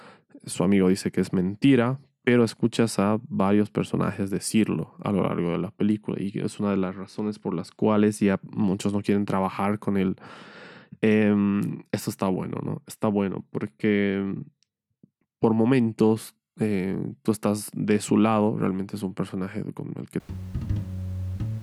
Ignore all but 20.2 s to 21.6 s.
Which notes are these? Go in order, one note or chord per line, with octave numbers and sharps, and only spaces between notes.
F#2
B2
A2
G#2
F#2
A2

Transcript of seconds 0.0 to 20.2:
su amigo dice que es mentira, pero escuchas a varios personajes decirlo a lo largo de la película y es una de las razones por las cuales ya muchos no quieren trabajar con él. Em, esto está bueno, ¿no? Está bueno porque por momentos eh, tú estás de su lado, realmente es un personaje con el que